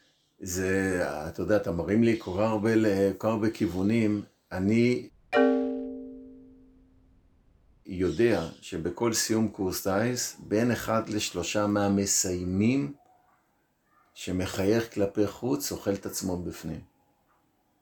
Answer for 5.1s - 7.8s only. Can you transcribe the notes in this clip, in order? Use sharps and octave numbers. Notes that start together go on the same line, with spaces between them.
C4 G#4 A#4 D5 F#5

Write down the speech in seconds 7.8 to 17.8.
יודע שבכל סיום קורס טיס, בין אחד לשלושה מהמסיימים שמחייך כלפי חוץ, אוכל את עצמו בפנים.